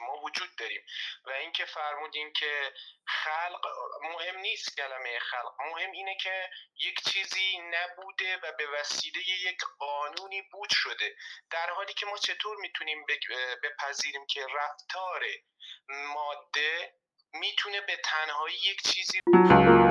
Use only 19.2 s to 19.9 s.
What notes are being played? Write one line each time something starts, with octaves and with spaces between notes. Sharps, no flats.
F4
F#3 D#4
C#2 D#4
A#3 F4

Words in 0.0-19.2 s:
ما وجود داریم. و اینکه فرمودیم که خلق مهم نیست کلمه خلق. مهم اینه که یک چیزی نبوده و به وسیله یک قانونی بود شده. در حالی که ما چطور می‌تونیم بپذیریم که رفتار ماده می‌تونه به تنهایی یک چیزی